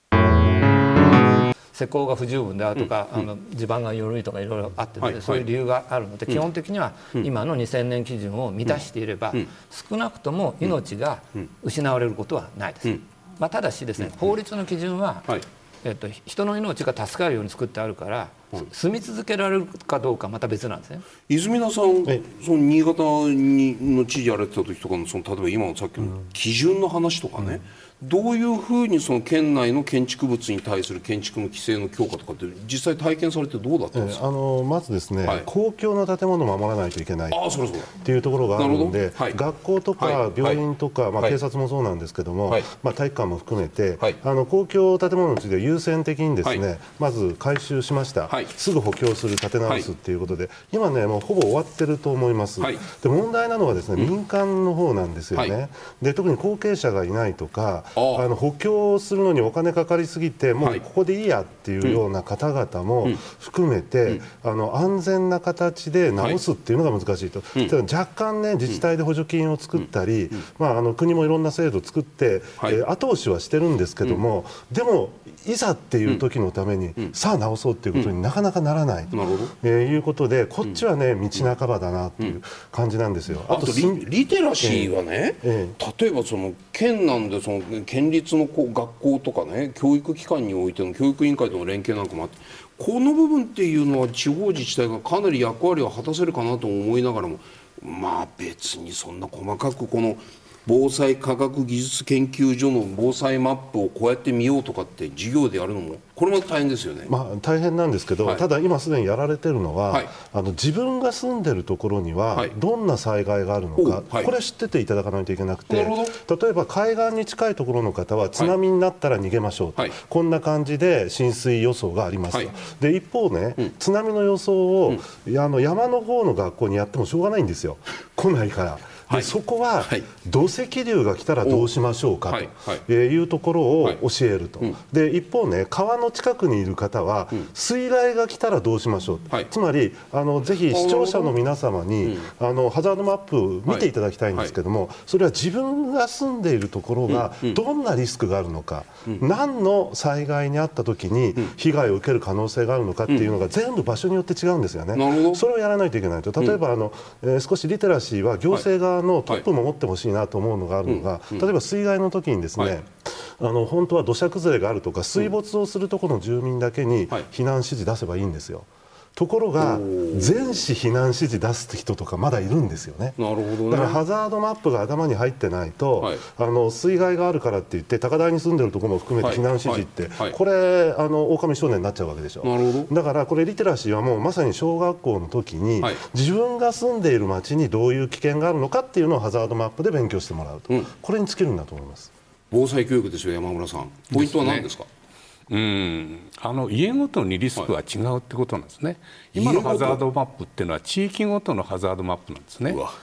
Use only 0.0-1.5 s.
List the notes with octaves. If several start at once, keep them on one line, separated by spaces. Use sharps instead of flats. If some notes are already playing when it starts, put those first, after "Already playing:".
F#2 A2
E2
F#2
G#2 C#3
F#2 D3
G#2 B2